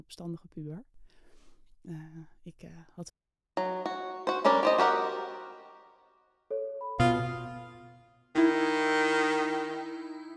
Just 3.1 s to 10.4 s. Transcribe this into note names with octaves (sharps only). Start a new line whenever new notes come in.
F#3
F#4
F#4 C5
G3 C#4 D4 A#4 D5
G4 C5 D#5
F#4 G4 A#4 F#5
A4 C#5
B5
B2 F4 D#6
D#3 D#4 E4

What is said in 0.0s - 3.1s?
opstandige puber. Ik had